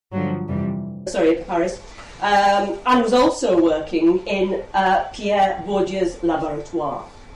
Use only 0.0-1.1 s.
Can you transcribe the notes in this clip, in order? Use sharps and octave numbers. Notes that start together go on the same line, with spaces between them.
G2 D3 F3 F#3
F2 C3 E3 G3